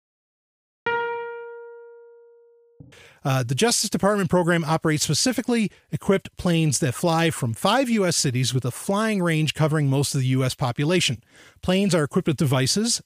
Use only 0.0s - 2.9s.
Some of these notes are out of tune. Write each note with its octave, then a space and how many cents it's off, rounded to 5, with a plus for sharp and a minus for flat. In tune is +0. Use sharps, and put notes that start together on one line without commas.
A#4 +15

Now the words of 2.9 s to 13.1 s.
Uh, the Justice Department program operates specifically equipped planes that fly from five U.S. cities with a flying range covering most of the U.S. population. Planes are equipped with devices.